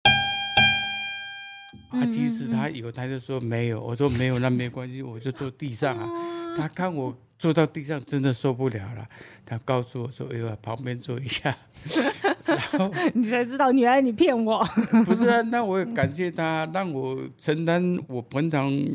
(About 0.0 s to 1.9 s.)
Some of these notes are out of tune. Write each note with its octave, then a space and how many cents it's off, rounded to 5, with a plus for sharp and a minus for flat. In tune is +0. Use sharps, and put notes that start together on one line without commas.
G5 +35
G5 +30